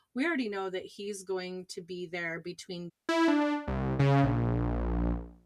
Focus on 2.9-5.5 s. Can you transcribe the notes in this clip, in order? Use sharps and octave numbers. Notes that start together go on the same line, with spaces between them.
E4
D4
C2
C#3
A#1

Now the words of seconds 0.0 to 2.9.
we already know that he's going to be there between